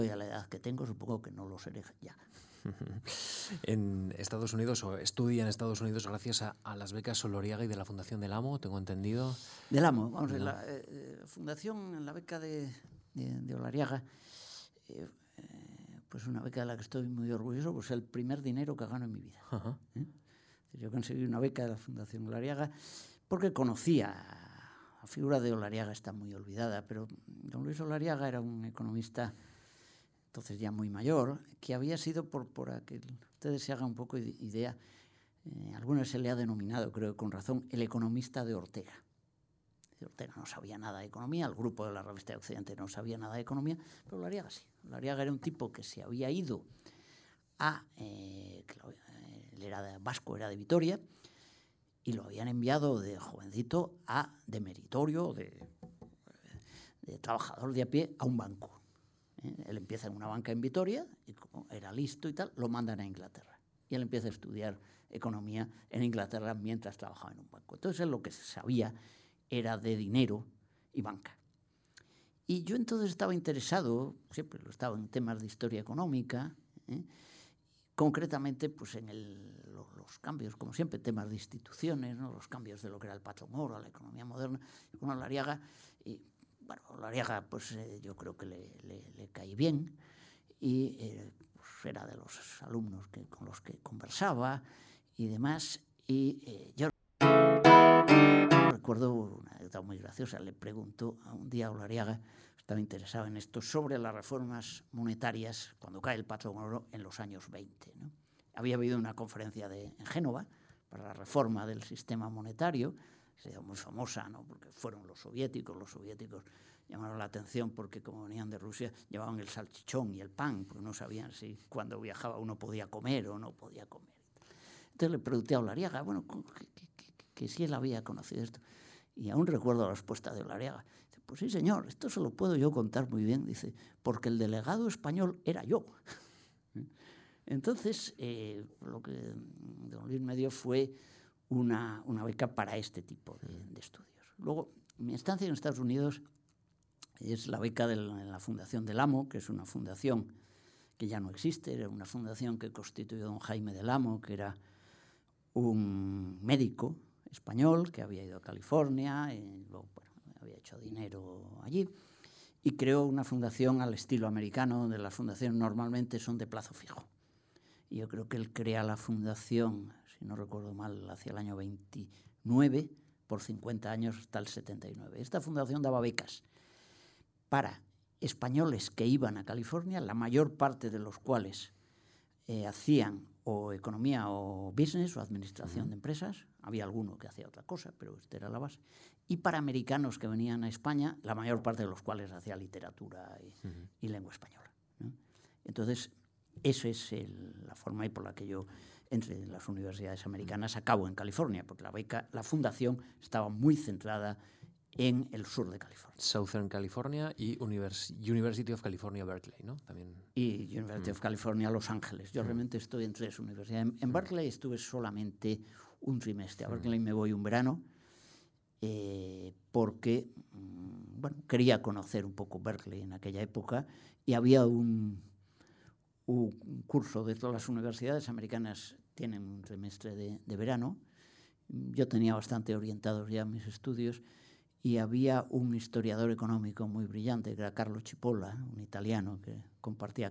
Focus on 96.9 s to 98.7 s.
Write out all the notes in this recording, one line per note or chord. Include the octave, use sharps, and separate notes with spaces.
C#3 E3 A3
E3 G#3 B3 E4
D3 G3 B3 D#4
C#3 E3 G3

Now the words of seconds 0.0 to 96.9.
y a la edad que tengo supongo que no lo seré ya. En Estados Unidos, o estudia en Estados Unidos gracias a, a las becas Soloriaga y de la Fundación del Amo, tengo entendido. Del Amo, vamos, no. la eh, Fundación, la beca de, de, de Olariaga, eh, eh, pues una beca de la que estoy muy orgulloso, pues es el primer dinero que gano en mi vida. ¿eh? Yo conseguí una beca de la Fundación Olariaga porque conocía la figura de Olariaga está muy olvidada, pero don Luis Olariaga era un economista entonces ya muy mayor, que había sido, por, por que ustedes se hagan un poco de idea, eh, algunos se le ha denominado, creo con razón, el economista de Ortega. Ortega no sabía nada de economía, el grupo de la revista de Occidente no sabía nada de economía, pero Olariaga sí. Olariaga era un tipo que se había ido a, eh, eh, él era de vasco, era de Vitoria, y lo habían enviado de jovencito a de meritorio, de, trabajador de a pie, a un banco. ¿Eh? Él empieza en una banca en Vitoria y como era listo y tal, lo mandan a Inglaterra. Y él empieza a estudiar economía en Inglaterra mientras trabajaba en un banco. Entonces él lo que se sabía era de dinero y banca. Y yo entonces estaba interesado, siempre lo estaba en temas de historia económica, ¿eh? Concretamente pues en los, cambios, como siempre, temas de instituciones, los cambios de lo que era el patrón oro, la economía moderna, con Lariaga, y bueno, Lariaga pues eh, yo creo que le, le, le caí bien y eh, pues, era de los alumnos que, con los que conversaba y demás, y eh, yo